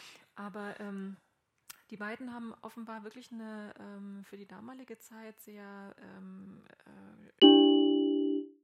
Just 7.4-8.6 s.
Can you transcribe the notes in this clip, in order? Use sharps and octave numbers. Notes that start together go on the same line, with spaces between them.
D4 E4 G4 F#7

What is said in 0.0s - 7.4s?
Aber ähm, die beiden haben offenbar wirklich eine ähm, für die damalige Zeit sehr ähm, äh,